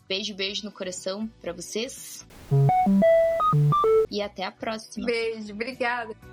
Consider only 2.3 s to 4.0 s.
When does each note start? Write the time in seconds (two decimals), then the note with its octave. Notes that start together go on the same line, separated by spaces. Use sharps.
2.51 C#3
2.69 F#5
2.86 G3
3.02 E5
3.40 D#6
3.53 D3
3.72 D6
3.84 A4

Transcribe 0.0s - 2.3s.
Beijo, beijo no coração pra vocês.